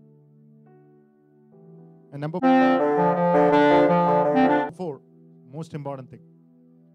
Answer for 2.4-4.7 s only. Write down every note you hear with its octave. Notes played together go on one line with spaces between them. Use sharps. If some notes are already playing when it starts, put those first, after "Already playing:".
F3 C4
D3
D3
F3
F3
D3
D3 D4
F3
F3
D3
D3
C4
F3
D4